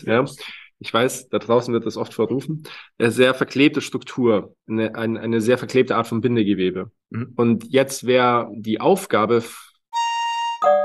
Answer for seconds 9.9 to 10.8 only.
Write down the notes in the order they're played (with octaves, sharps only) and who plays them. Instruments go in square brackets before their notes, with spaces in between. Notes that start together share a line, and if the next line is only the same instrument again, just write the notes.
[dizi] A#5
[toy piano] D5 F#5 D#6